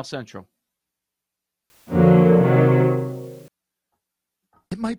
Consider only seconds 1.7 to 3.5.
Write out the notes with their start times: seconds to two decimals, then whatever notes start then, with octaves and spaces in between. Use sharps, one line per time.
1.89 F2 D3 F#3 A#3
2.36 C3 D#3 F#3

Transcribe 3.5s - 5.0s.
It might